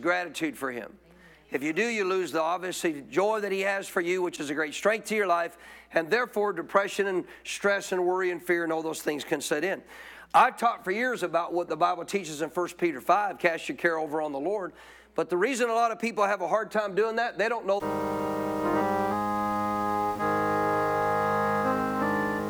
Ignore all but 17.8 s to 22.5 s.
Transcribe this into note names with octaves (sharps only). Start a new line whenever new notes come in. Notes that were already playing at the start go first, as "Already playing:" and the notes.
Already playing: G#2 D#3 G3 D#4
F4
G3 G4
G#3 G#4
G#2 D#3 G#3 G#4
C4 C5
D4 D5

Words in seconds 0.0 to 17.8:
gratitude for Him. If you do, you lose the obviously joy that He has for you, which is a great strength to your life, and therefore depression and stress and worry and fear and all those things can set in. I've taught for years about what the Bible teaches in 1 Peter 5 cast your care over on the Lord. But the reason a lot of people have a hard time doing that, they don't know